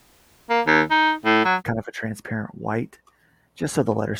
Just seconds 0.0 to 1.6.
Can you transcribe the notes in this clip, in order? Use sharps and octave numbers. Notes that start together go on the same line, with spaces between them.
A#3
D#2
D#4
A2
F#3